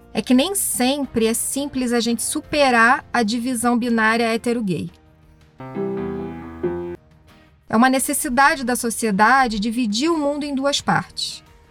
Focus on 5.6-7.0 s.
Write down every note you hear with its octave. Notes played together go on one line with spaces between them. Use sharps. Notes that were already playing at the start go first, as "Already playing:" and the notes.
Already playing: C3
E3 G3
E2
E3
E2
F2 F3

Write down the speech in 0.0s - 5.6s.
é que nem sempre é simples a gente superar a divisão binária hétero-gay.